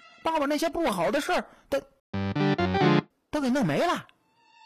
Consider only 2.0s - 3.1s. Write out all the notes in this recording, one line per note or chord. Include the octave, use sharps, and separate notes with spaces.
G2
D3 G3
F#2 F4
G4
D3 F3 G#3 F#4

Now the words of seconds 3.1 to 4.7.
都给弄没了？